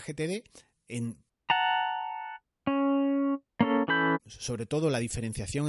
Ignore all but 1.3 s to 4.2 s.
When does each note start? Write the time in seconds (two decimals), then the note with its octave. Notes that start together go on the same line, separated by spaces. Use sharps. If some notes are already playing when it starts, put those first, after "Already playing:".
1.50 F#5 A5 A#5
2.67 C#4
3.61 A#3 C#4 A4
3.88 E3 C#4 A4 B5 G6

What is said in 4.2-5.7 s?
sobre todo la diferenciación